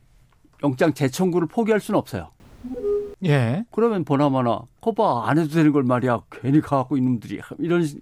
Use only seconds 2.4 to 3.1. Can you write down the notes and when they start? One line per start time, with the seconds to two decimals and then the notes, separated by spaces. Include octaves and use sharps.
2.63 B3
2.69 C4
2.75 B4
2.82 G#4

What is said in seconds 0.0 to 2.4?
영장 재청구를 포기할 수는 없어요.